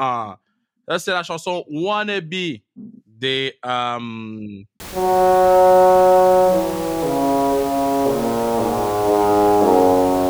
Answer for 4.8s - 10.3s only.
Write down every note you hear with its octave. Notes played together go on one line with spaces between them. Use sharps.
F#3
E3
C#3
C#3
A#2
G#2
G#2
F#2